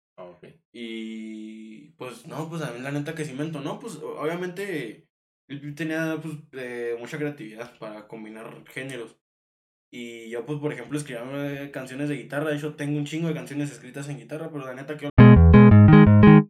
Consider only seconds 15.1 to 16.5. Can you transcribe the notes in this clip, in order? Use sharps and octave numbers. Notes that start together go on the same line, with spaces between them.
B2 G#3
E2
B2 G#3
G#2
D#3 G#3
G#2
D#3 G#3